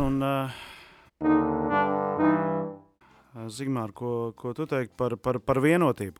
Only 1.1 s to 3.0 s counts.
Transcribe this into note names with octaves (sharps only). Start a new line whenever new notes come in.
D#2 D3 D#4
G2 D3 D4
G2 E3 D#4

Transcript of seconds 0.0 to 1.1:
Un, uh,